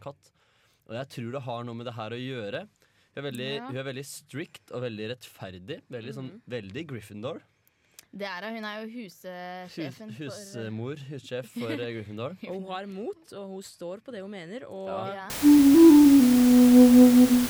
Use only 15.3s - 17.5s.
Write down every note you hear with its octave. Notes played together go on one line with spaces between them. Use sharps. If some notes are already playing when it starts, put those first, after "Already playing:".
D4
C#4
E4
D4
C#4
B3
B3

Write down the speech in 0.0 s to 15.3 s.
katt. Og jeg tror det har noe med det her å gjøre. Hun er veldig, Ja. hun er veldig strict og veldig rettferdig. Veldig, sånn, Mhm. veldig Gryffindor. Det er hun. Hun er jo Hus, husesjefen for husmor, hussjef for eh, Gryffindor. Og hun har mot, og hun står på det hun mener, og Ja.